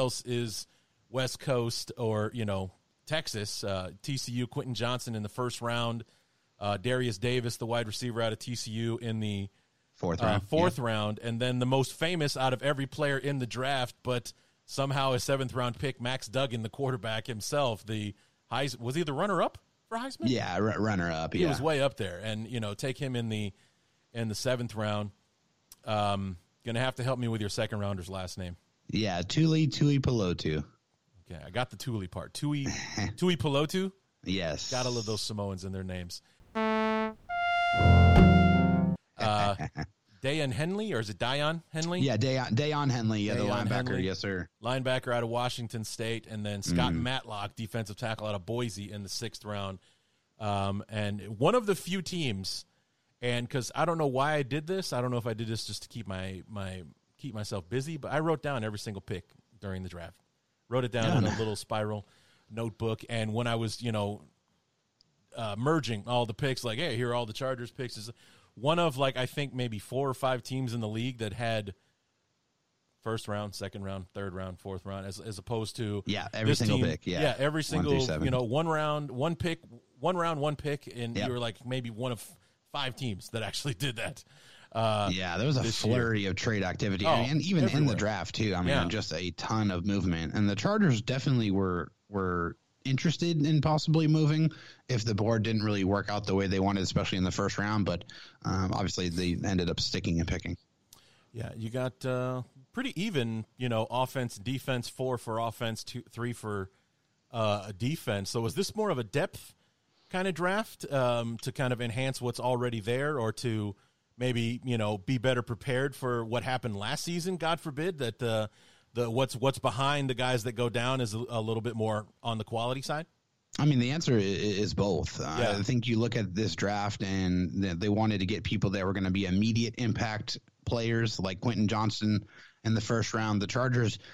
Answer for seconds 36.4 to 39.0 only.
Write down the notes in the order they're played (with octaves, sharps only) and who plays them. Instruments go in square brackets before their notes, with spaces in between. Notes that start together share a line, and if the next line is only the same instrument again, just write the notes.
[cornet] A3
F5
[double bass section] F1 F2 A#2
[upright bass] E3 F#3
[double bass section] C3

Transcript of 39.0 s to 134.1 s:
Uh, Dayan Henley, or is it Dion Henley? Yeah, Dayon, Dayon Henley, yeah, the linebacker. Henley, yes, sir. Linebacker out of Washington State, and then Scott mm. Matlock, defensive tackle out of Boise in the sixth round. Um, and one of the few teams, and because I don't know why I did this, I don't know if I did this just to keep my my keep myself busy, but I wrote down every single pick during the draft. Wrote it down in a little spiral notebook, and when I was you know uh, merging all the picks, like hey, here are all the Chargers picks. Is one of like I think maybe four or five teams in the league that had first round, second round, third round, fourth round, as as opposed to yeah, every single team, pick, yeah, yeah, every single you know one round, one pick, one round, one pick, and yep. you were like maybe one of five teams that actually did that. Uh, yeah, there was a flurry year. of trade activity, oh, and even everywhere. in the draft too. I mean, yeah. just a ton of movement, and the Chargers definitely were were interested in possibly moving if the board didn't really work out the way they wanted, especially in the first round. But um, obviously, they ended up sticking and picking. Yeah, you got uh, pretty even, you know, offense, defense, four for offense, two, three for uh, defense. So was this more of a depth kind of draft um, to kind of enhance what's already there, or to maybe you know be better prepared for what happened last season? God forbid that uh, the what's what's behind the guys that go down is a, a little bit more on the quality side. I mean, the answer is both. Uh, yeah. I think you look at this draft, and they wanted to get people that were going to be immediate impact players like Quentin Johnston in the first round. The Chargers